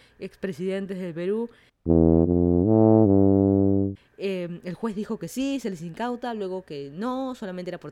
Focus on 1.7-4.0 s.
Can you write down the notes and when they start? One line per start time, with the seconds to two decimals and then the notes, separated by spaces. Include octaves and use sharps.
1.87 E2
2.26 F2
2.66 A2
3.06 G2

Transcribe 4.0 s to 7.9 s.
Eh, el juez dijo que sí, se les incauta, luego que no, solamente era por